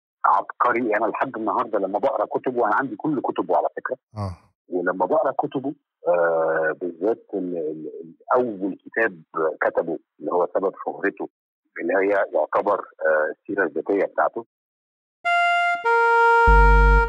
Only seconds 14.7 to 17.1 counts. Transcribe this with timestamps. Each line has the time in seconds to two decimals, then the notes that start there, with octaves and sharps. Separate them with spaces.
15.25 F5
15.85 A#4
16.47 G1